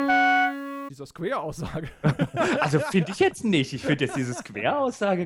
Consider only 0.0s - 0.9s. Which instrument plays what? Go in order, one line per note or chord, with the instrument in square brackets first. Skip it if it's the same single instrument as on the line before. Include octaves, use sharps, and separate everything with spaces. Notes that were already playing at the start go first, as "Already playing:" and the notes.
Already playing: [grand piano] C#4
[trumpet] F#5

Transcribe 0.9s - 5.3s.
dieser Square-Aussage. Also finde ich jetzt nicht. Ich finde jetzt diese Square-Aussage